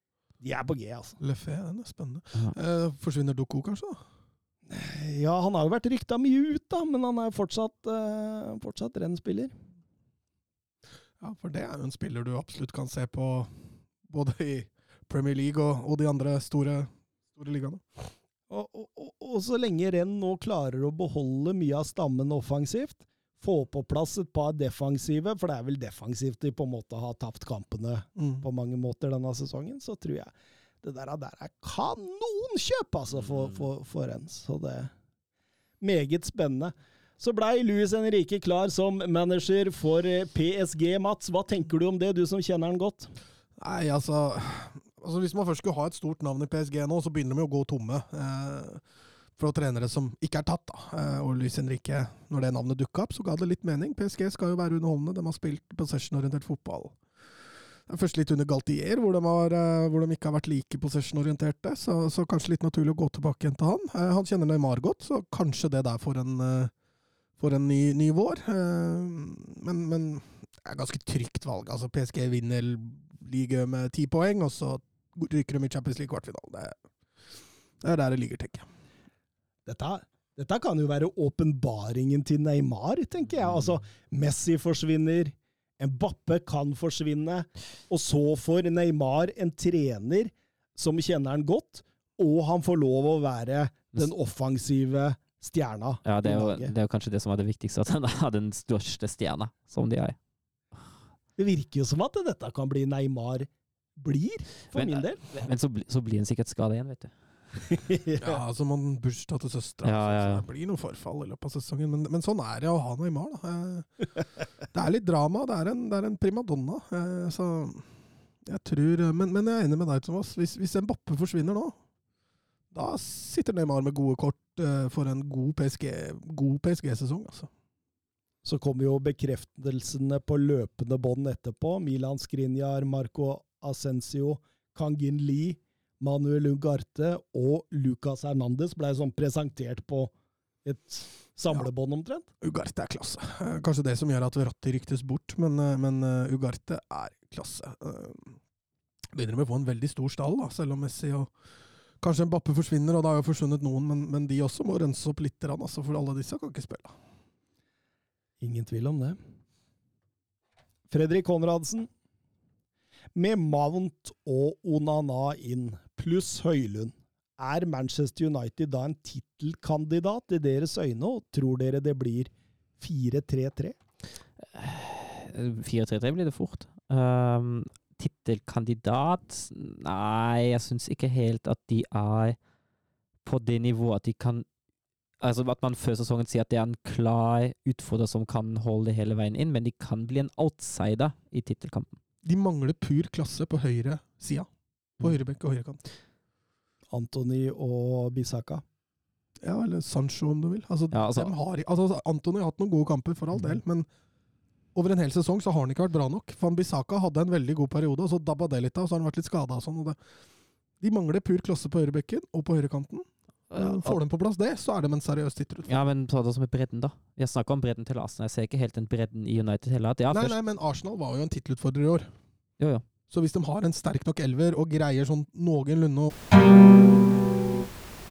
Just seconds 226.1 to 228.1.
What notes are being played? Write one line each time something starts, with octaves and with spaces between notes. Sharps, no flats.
B2 G3 A#3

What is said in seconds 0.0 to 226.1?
De er på G, altså. Lefé, den er spennende. Ja. Eh, forsvinner Doko, kanskje? da? Ja, han har jo vært rykta mye ut, da, men han er fortsatt, eh, fortsatt Renn-spiller. Ja, for det er jo en spiller du absolutt kan se på både i Premier League og, og de andre store, store ligaene. Og, og, og, og så lenge Renn nå klarer å beholde mye av stammen offensivt, få på plass et par defensive, for det er vel defensivt de på en måte har tapt kampene Mm. på mange måter denne sesongen, så tror jeg det der, der er kanonkjøp, altså, for, for, for en. Så det er meget spennende. Så blei Luis Henrique klar som manager for eh, PSG, Mats. Hva tenker du om det, du som kjenner han godt? Nei, altså, altså Hvis man først skulle ha et stort navn i PSG nå, så begynner de jo å gå tomme. Eh, for trenere som ikke er tatt, da. Eh, og Luis Henrique, når det navnet dukka opp, så ga det litt mening. PSG skal jo være underholdende. De har spilt possession-orientert fotball. Først litt under Galtier, hvor de, har, eh, hvor de ikke har vært like possession-orienterte. Så, så kanskje litt naturlig å gå tilbake igjen til han. Eh, han kjenner Neymar godt, så kanskje det der får en, får en ny, ny vår. Men, men det er ganske trygt valg. Altså PSG vinner ligaen med ti poeng, og så rykker de i Champions League kvartfinalen. Det, det er der det ligger, tenker jeg. Dette, dette kan jo være åpenbaringen til Neymar, tenker jeg. Altså, Messi forsvinner, Mbappe kan forsvinne, og så får Neymar en trener som kjenner han godt, og han får lov å være den offensive stjerna Ja, det er, jo, det er jo kanskje det som er det viktigste, at han er den største stjerna som de er. Det virker jo som at dette kan bli Neymar blir, for Men- min del. Men så, så blir han sikkert skada igjen, vet du. Ja, altså man bursdag til søstera. Ja, ja, ja. Det blir noe forfall i løpet av sesongen, men, men sånn er det å ha Neymar. Da. Det er litt drama, det er en, det er en primadonna. eh, Så jeg tror Men, men jeg er enig med deg, Thomas. Hvis, hvis Mbappe forsvinner nå, da sitter Neymar med gode kort eh, for en god PSG God PSG-sesong, altså. Så kommer jo bekreftelsene på løpende bånd etterpå. Milan Skriniar, Marco Ascencio, Kangin Lee, Manuel Ugarte og Lucas Hernandez ble sånn presentert på et samlebånd omtrent. Ugarte er klasse. Eh, Kanskje det som gjør at Verratti ryktes bort, men, eh, men eh, Ugarte er klasse. Begynner med å få en veldig stor stall, da, selv om Messi og kanskje Mbappe forsvinner, og det har jo forsvunnet noen, men, men de også må rense opp litt, altså, for alle disse kan ikke spille. Ingen tvil om det. Fredrik Konradsen. Med Mount og Onana inn, pluss Høylund, er Manchester United da en tittelkandidat i deres øyne, og tror dere det blir 4-3-3? 4-3-3 blir det fort. Um, Tittelkandidat Nei, jeg syns ikke helt at de er på det nivået at de kan Altså At man før sesongen sier at det er en klar utfordrer som kan holde det hele veien inn, men de kan bli en outsider i tittelkampen. De mangler pur klasse på høyre sida. På høyrebekk og høyrekant. Antony og Bisaka. Ja, eller Sancho, om du vil. Altså, Ja, altså- har, altså, Antony har hatt noen gode kamper, for all del, men over en hel sesong så har han ikke vært bra nok. Van Bissaka hadde en veldig god periode, og så dabba det litt av, og så har han vært litt skada og sånn. Og det, de mangler pur klasse på høyrebekken og på høyrekanten. Ja, Får de på plass det, så er de en seriøs tittelutfordrer. Ja, men ta det som er bredden, da. Jeg snakker om bredden til Arsenal. Jeg ser ikke helt den bredden i United heller. Ja, nei, først- nei, men Arsenal var jo en tittelutfordrer i år. Jo, jo. Så hvis de har en sterk nok elver og greier sånn noenlunde